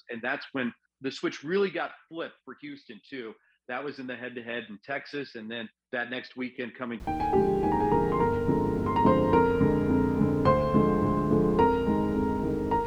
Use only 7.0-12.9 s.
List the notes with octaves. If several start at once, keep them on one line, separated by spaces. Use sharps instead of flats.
D#2 G5
G#5
D3 F3 G#3 G4 G5
D#2 G#5
A#5
G#4 G#5
D3 F3 G#3 A#4 A#5
C6
G1 A#4 A#5
F2 D3 F3 G#3
G1
C6
A#5
F2 D3 F3 G#3 C5 C6
F2 A#4 A#5
D3 G#3
F2
D3 G#3
D2 C5 C6
D3 F3 G#3
D2
D3 F3 G#3
F2 A#4 A#5
D#3 G#3
F2
D#3 G#3
A#4 A#5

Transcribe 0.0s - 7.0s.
And that's when the switch really got flipped for Houston, too. That was in the head to head in Texas, and then that next weekend coming